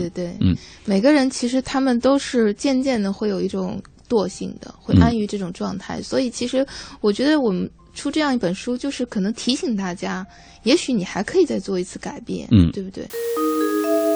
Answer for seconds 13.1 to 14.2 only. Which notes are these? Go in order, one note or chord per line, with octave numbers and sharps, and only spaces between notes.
A#4
D#4
G#4
E5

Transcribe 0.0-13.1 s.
对对对，嗯，每个人其实他们都是渐渐的会有一种惰性的，会嗯安于这种状态。所以其实我觉得我们出这样一本书，就是可能提醒大家，也许你还可以再做一次改变，嗯对不对？